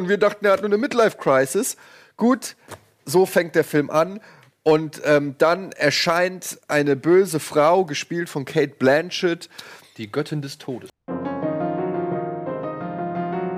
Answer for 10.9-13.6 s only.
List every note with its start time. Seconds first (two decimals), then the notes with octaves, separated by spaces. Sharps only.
11.08 F#1 F#2 F3 C4
11.25 C#4
11.42 D#3 D#4
11.60 F3 F4
11.78 F#3 F#4
11.94 F3 F4
12.11 D#3 D#4
12.46 C#2 C3 D#3 C4 C5
12.63 D#4 D#5
12.81 F3 F4
12.98 F3 F4
13.15 F3 F4
13.32 F#3 F#4